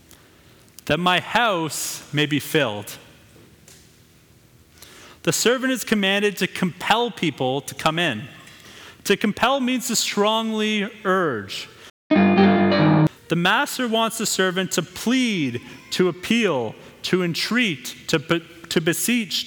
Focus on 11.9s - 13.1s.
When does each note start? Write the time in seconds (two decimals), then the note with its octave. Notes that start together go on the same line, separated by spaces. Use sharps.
12.11 D#4
12.15 G2 F4
12.37 G2 G4
12.43 F4
12.58 G2
12.72 D5
12.79 D#3